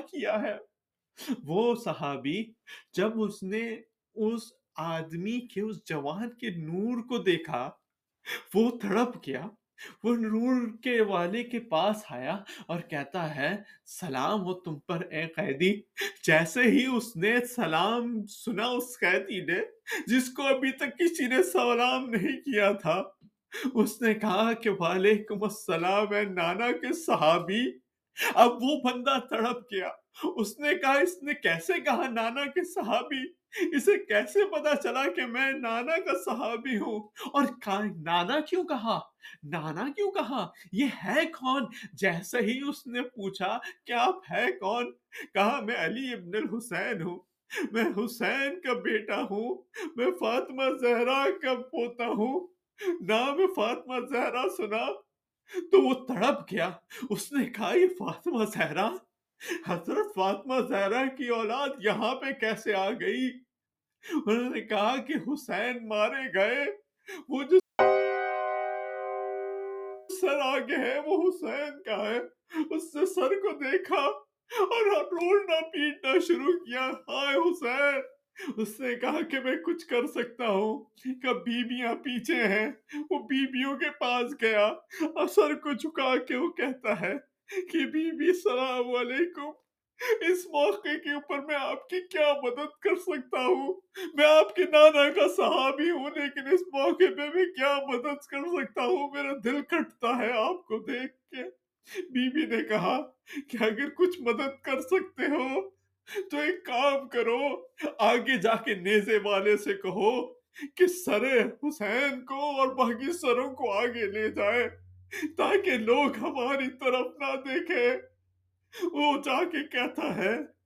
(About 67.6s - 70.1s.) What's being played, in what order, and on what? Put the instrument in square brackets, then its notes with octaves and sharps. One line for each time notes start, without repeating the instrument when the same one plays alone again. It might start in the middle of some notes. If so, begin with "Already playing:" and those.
[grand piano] G4 C5 D#5 F#5